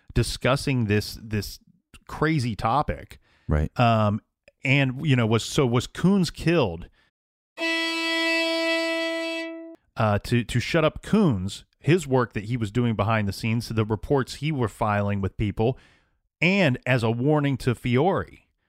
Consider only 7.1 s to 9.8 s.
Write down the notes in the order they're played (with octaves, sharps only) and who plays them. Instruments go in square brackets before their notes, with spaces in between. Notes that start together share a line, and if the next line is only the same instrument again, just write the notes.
[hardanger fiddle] E4 E5